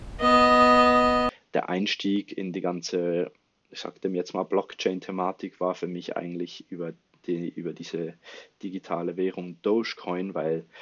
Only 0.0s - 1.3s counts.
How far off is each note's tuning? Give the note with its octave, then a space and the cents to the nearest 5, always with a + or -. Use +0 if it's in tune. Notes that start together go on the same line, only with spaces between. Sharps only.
B3 +0 D#5 +0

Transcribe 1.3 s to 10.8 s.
der Einstieg in die ganze, ich sagte mir jetzt mal Blockchain-Thematik war für mich eigentlich über die, über diese digitale Währung Dogecoin, weil